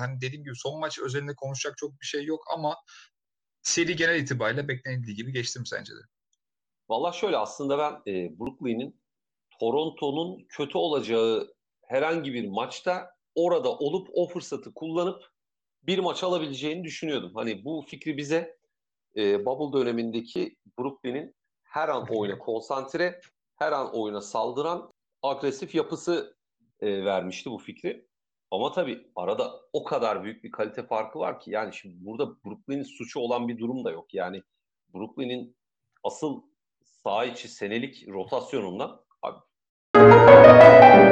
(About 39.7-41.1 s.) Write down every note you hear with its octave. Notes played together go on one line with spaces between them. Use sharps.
A#2 G#4
A#4
B3 C#5
D#5
B3 E5
G5
G3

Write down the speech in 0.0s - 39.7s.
Hani dediğim gibi son maç özelinde konuşacak çok bir şey yok ama seri genel itibariyle beklenildiği gibi geçti mi sence de? Valla şöyle aslında ben e, Brooklyn'in Toronto'nun kötü olacağı herhangi bir maçta orada olup o fırsatı kullanıp bir maç alabileceğini düşünüyordum. Hani bu fikri bize e, Bubble dönemindeki Brooklyn'in her an oyuna konsantre, her an oyuna saldıran agresif yapısı e, vermişti bu fikri. Ama tabii arada o kadar büyük bir kalite farkı var ki yani şimdi burada Brooklyn'in suçu olan bir durum da yok. Yani Brooklyn'in asıl saha içi senelik rotasyonundan abi